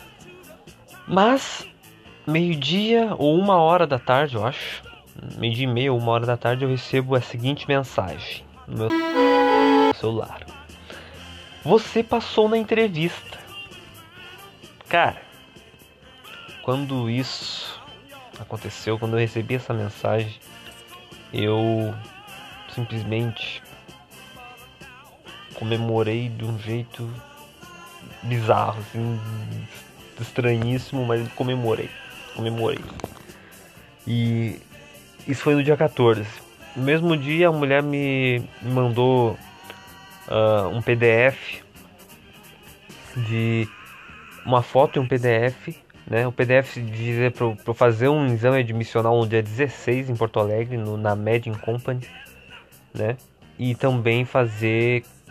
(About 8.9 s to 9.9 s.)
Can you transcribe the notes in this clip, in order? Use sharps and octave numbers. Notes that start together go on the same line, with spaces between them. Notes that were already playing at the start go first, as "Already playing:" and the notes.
Already playing: E4
C#4 B4
A4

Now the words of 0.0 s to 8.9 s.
Mas, meio-dia ou uma hora da tarde, eu acho, meio dia e meia uma hora da tarde, eu recebo a seguinte mensagem no meu